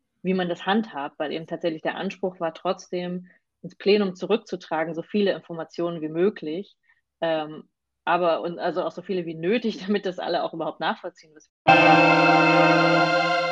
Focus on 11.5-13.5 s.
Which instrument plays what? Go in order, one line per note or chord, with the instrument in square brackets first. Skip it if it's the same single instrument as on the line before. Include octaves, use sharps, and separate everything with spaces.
[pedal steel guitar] E3 D4 [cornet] D#4 [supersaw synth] C5 F5 F6 [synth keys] G5 E7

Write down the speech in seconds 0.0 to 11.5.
wie man das handhabt, weil eben tatsächlich der Anspruch war, trotzdem ins Plenum zurückzutragen, so viele Informationen wie möglich, ähm, aber und also auch so viele wie nötig, damit das alle auch überhaupt nachvollziehen, was